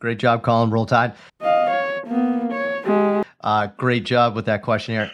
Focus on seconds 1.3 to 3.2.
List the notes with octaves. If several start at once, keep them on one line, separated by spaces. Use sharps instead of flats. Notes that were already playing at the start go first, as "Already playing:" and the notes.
D#5 F5
C#5
A#3 B3
C#5
G#3 G4